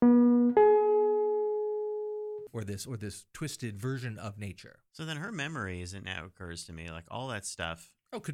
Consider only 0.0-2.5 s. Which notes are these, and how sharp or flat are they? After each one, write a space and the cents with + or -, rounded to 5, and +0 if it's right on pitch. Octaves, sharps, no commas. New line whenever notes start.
B3 -35
G#4 +30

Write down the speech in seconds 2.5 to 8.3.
or this or this twisted version of nature. So then her memories, it now occurs to me, like all that stuff Oh, could